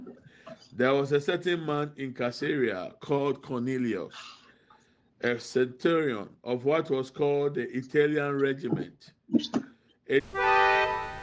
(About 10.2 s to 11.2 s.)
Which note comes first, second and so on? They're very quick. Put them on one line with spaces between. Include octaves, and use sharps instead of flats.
G4 B4 A4 D#5